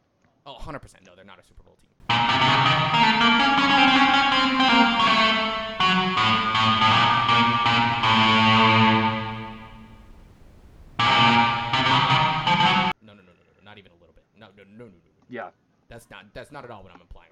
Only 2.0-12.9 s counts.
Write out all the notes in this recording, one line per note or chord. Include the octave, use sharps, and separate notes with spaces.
A#2
C3
C3
C#3
D#3
A#3
A3
A#3
C#4
C#4
C#4
C4
C4
C#4
C#4
C4
C4
A#3
F#3
A3
F#3
A2
A2
A2
A#2
A#2
A#2
A2
A#2
C3
A#2
C3
C3
C#3
D#3
F3
F3
F#3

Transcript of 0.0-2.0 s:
Oh, 100 percent. No, they're not a Super Bowl team.